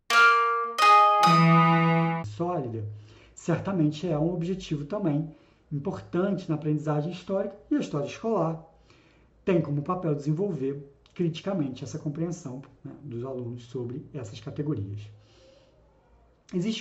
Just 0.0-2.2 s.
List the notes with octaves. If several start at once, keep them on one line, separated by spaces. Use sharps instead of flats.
A#3 F6
G#4 D#5
E3 D#6